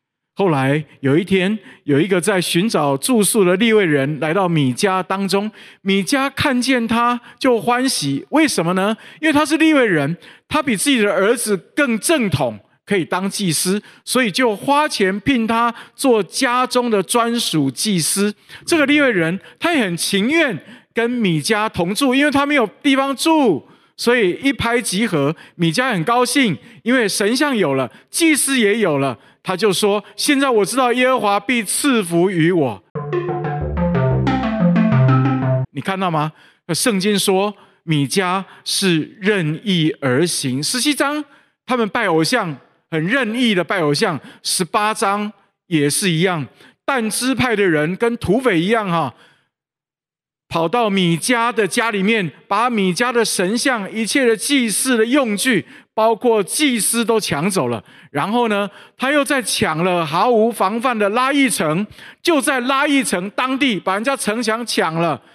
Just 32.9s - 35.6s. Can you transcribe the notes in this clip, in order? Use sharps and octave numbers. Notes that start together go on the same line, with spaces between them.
D3
F4
D3
D3
D2
F3
C3
C2
C4
A3
F3
A3
C3
C4
C4
C3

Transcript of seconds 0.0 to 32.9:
后来有一天，有一个在寻找住宿的利未人来到米迦当中，米迦看见他就欢喜，为什么呢？因为他是利未人，他比自己的儿子更正统，可以当祭司，所以就花钱聘他做家中的专属祭司。这个利未人他也很情愿跟米迦同住，因为他没有地方住，所以一拍即合。米迦很高兴，因为神像有了，祭司也有了。他就说：“现在我知道耶和华必赐福于我。